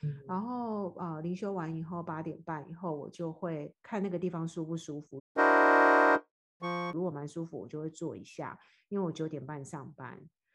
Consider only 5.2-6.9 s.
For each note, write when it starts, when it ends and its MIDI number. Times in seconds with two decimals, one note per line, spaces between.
5.37 6.15 62
5.37 6.15 64
5.37 6.15 66
5.37 6.15 70
5.37 6.15 72
5.37 6.15 75
6.62 6.90 53
6.62 6.90 85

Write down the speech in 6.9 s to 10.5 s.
如果蛮舒服，我就会坐一下，因为我九点半上班，